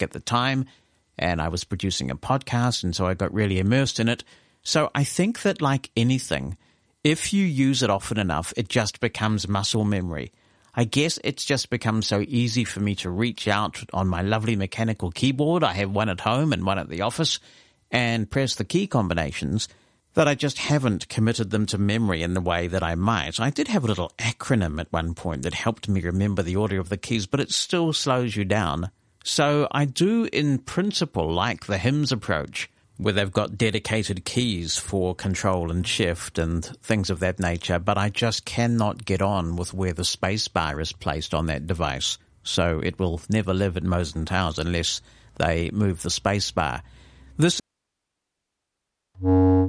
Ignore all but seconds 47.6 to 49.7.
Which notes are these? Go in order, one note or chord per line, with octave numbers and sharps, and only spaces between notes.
F#2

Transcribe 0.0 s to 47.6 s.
at the time and I was producing a podcast and so I got really immersed in it. So I think that like anything, if you use it often enough, it just becomes muscle memory. I guess it's just become so easy for me to reach out on my lovely mechanical keyboard. I have one at home and one at the office and press the key combinations that I just haven't committed them to memory in the way that I might. I did have a little acronym at one point that helped me remember the order of the keys, but it still slows you down. So I do in principle like the HIMS approach, where they've got dedicated keys for control and shift and things of that nature, but I just cannot get on with where the space bar is placed on that device. So it will never live at Mosen Towers unless they move the space bar. This